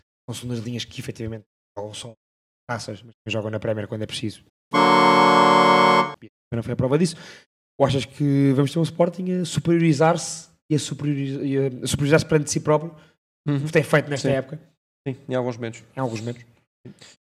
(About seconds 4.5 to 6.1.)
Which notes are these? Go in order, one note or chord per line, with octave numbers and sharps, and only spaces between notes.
D3 F#3 A#3 D4 C6 C#6